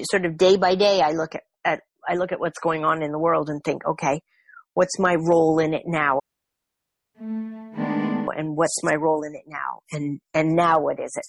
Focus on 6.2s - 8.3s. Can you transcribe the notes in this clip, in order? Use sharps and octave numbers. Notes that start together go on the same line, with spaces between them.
A3
D#3 G#3 A3 B3 D4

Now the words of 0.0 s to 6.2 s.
sort of day by day, I look at, at, I look at what's going on in the world and think, okay, what's my role in it now?